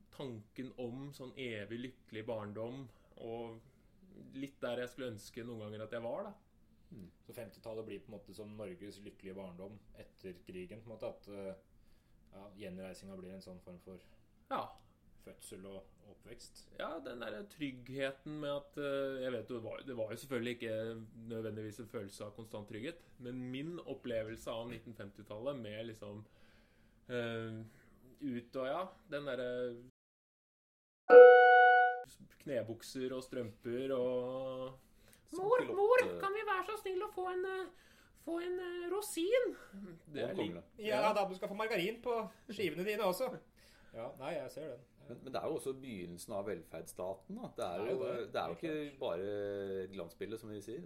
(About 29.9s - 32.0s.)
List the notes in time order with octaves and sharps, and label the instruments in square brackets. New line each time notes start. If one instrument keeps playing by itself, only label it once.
[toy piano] A#4 B4 [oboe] F#5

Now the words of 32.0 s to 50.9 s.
knebukser og strømper og Mor, mor, kan vi være så snill å få en, eh, få en eh, rosin? Det er kongle. Ja da, du skal få margarin på skivene dine også. Ja, nei, jeg ser den. Men, men det er jo også begynnelsen av velferdsstaten. Da. Det, er jo, det. det er jo ikke bare glansbildet, som vi sier.